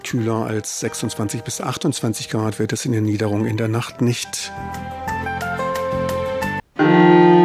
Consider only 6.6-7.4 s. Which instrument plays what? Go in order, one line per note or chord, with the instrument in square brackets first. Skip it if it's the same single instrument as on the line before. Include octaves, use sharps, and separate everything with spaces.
[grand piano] D#3 [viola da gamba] F3